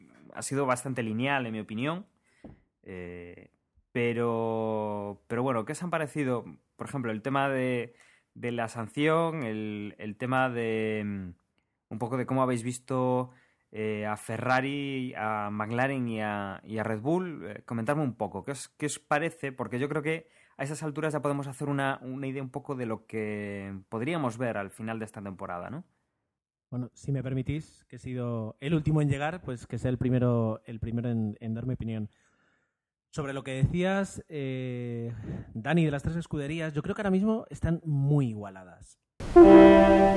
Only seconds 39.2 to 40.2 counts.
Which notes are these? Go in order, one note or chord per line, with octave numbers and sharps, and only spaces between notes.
F4
G3 E4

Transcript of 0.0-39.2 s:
ha sido bastante lineal, en mi opinión. Eh, pero, pero bueno, ¿qué os han parecido, por ejemplo, el tema de, de la sanción, el, el, tema de mm, un poco de cómo habéis visto eh, a Ferrari, a McLaren y a, Red Bull? Eh, comentarme un poco, ¿qué os, ¿qué os, parece? Porque yo creo que a esas alturas ya podemos hacer una, una idea un poco de lo que podríamos ver al final de esta temporada, ¿no? Bueno, si me permitís, que he sido el último en llegar, pues que sea el primero, el primero en, en dar mi opinión. Sobre lo que decías, eh, Dani, de las tres escuderías, yo creo que ahora mismo están muy igualadas.